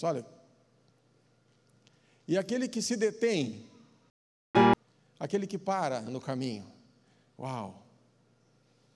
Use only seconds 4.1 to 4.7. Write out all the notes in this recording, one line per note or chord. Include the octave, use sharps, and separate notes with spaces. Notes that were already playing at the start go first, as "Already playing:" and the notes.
A#2 G3 A#3 G#5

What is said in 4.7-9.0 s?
aquele que para no caminho. Uau!